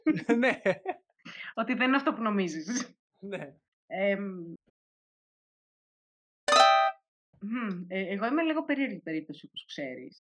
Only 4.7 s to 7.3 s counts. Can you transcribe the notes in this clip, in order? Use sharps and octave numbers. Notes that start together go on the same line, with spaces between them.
D5 E5 G5 D#6